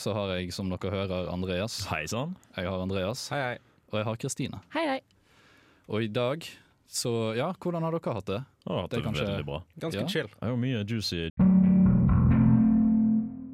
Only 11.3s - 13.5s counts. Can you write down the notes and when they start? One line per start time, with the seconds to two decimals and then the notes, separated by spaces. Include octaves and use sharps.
11.39 G2 F#3 A3
11.63 G2
11.85 E1
12.08 E1
12.31 E1 A3 C4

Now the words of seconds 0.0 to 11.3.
så har jeg, som dere hører, Andreas. Hei sann. Jeg har Andreas, Hei, hei. og jeg har Kristine. Hei, hei. Og i dag så Ja, hvordan har dere hatt det? Har hatt Det det kanskje- veldig bra. Ganske Ja. chill. Jeg har mye juicy,